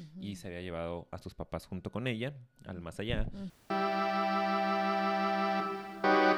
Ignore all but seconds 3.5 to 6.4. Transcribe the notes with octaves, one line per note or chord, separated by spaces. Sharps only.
G3 E4
G3 D#4 F#4 G4 B4 C#5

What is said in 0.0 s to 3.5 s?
y se había llevado a sus papás junto con ella al más allá